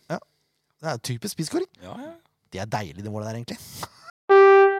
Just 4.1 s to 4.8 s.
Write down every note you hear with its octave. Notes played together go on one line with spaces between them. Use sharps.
G4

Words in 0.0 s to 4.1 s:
Det er typisk spisskåring. Ja, ja. Det er deilig, det målet der, egentlig.